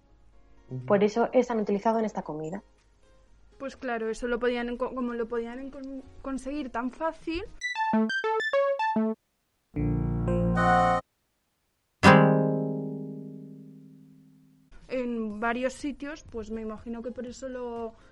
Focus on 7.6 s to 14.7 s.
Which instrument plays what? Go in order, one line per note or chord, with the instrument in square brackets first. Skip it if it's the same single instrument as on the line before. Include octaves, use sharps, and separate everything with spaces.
[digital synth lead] B6
A5
A3
G6
A4
A6
C#5
A5
A3
[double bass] A#1 [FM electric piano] D3
[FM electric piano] F3 C5
[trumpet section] A3 F#5 [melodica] C4 D#5
[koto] D#3 G3 G#3 C4 G#4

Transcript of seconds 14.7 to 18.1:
en varios sitios, pues me imagino que por eso lo,